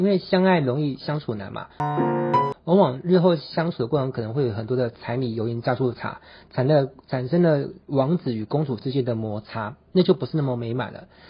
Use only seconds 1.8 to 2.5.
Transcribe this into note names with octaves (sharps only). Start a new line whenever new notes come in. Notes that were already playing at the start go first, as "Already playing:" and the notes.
Already playing: D3 A#5
F3 A#3
C#3 B5